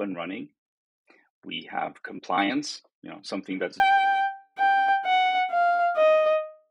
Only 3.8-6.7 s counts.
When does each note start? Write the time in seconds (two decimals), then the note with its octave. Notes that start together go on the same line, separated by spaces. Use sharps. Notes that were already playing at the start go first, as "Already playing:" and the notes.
Already playing: G5
4.58 G5
5.06 F#5
5.50 F5
5.97 D#5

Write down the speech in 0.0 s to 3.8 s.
and running. We have compliance, you know, something that's